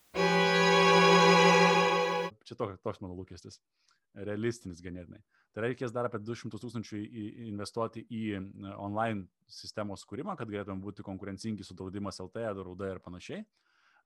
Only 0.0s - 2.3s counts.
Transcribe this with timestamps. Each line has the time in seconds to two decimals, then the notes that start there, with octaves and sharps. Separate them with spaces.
0.14 F3 G4 B4 C#5 G#5 B5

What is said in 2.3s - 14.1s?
čia toks, toks mano lūkestis. Realistinis ganėtinai. Tai reikės dar apie 200 tūkstančių investuoti į online sistemos kūrimą, kad galėtume būti konkurencingi su draudimas LT, drauda ir panašiai.